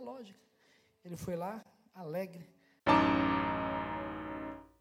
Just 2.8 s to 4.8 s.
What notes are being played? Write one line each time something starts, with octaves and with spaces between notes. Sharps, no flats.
A1 F#2 C#4 D#4 A5 D6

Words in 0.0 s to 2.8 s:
a lógica. Ele foi lá, alegre,